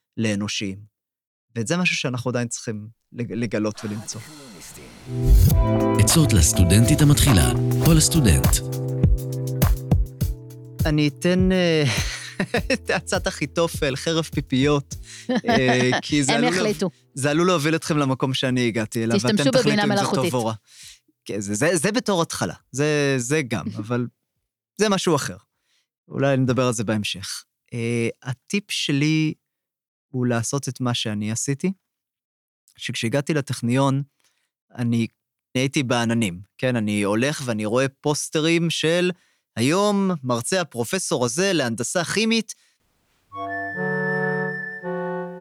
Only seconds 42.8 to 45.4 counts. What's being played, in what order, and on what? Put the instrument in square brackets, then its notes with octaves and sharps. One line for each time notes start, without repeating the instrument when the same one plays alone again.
[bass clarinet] G2 [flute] C#6
[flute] A6
[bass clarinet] D3 [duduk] F#3
[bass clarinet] F3 [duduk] F#4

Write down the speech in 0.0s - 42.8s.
לאנושיים. וזה משהו שאנחנו עדיין צריכים לג- לגלות ולמצוא. עצות לסטודנטית המתחילה או לסטודנט. אני אתן אה, את עצת אחיתופל, חרב פיפיות, אה, כי זה הם עלול, יחליטו. זה עלול להוביל אתכם למקום שאני הגעתי אליו, ואתם תחליטו אם זה מלאכותית. טוב או רע. כן, זה, זה, זה בתור התחלה, זה, זה גם, אבל זה משהו אחר. אולי נדבר על זה בהמשך. אה, הטיפ שלי הוא לעשות את מה שאני עשיתי, שכשהגעתי לטכניון, אני הייתי בעננים, כן? אני הולך ואני רואה פוסטרים של היום מרצה הפרופסור הזה להנדסה כימית